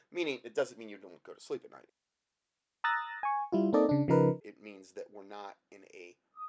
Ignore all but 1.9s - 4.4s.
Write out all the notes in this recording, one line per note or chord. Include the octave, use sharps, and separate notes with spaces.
A#5 D#6 E6 F#6 A6 A#6
G#5 C#6
G3 E4 F4
A#3 C4 D#4 A4 D5 D#5
C#3 D4
C#3 F3 D#4 A#4 B4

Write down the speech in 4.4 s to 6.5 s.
It means that we're not in a